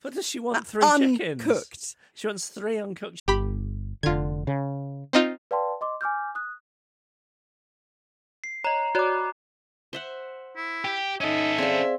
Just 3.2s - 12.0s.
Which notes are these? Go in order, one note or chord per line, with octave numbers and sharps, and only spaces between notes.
G1 G4 B5
F1 D3 F4 G#6
C#3
C4 D#4 F4
B4 D5 F5 G5 A5 C6
D#5 C6 D6
G#5 D6 F6 G6
D#6 F#6
C7
C#5 D#5 A#5
F#4 C#5 D5 D6 F#6
C5 E5 F#5
E4
G4
C#4 D#4 A4 D#5 E5
C4 G#4 C5 D5 F5